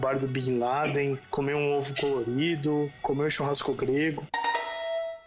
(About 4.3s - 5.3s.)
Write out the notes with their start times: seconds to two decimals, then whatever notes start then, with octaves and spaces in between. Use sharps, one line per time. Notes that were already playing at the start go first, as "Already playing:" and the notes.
4.34 A#5
4.44 A#5
4.55 E5